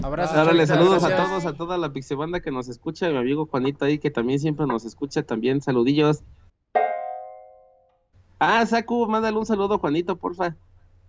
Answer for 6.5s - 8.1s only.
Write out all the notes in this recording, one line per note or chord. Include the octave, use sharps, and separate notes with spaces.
C5 D#5 F5 F#5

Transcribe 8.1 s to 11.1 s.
Ah, Saku, mándale un saludo a Juanito, porfa.